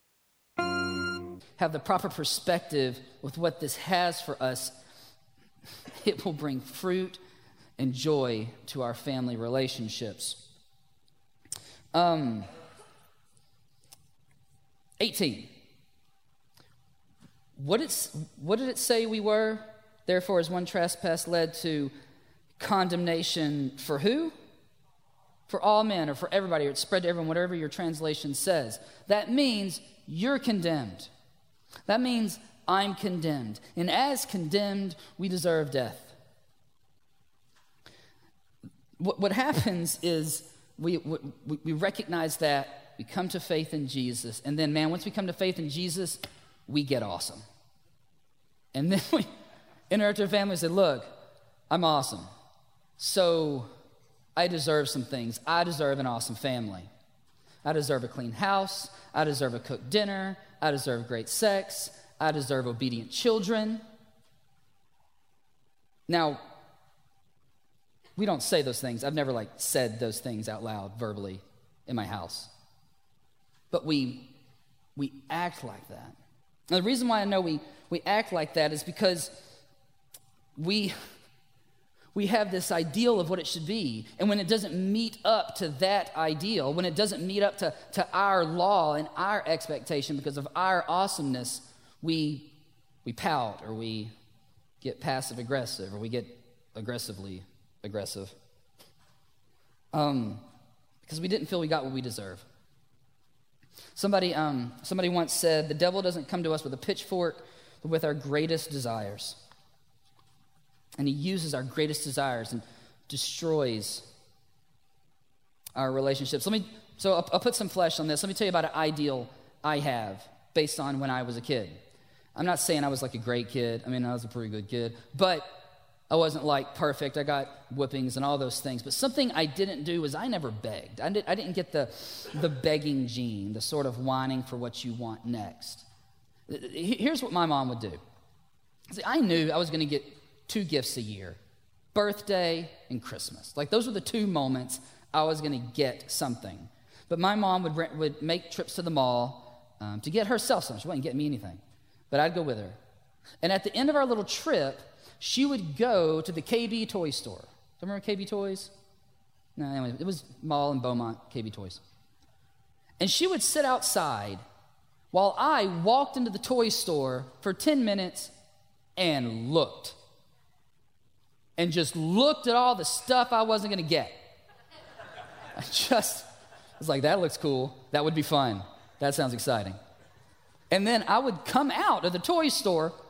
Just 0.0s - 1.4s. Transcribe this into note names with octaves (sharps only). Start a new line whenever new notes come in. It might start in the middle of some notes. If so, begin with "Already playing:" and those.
F#2 F4 F6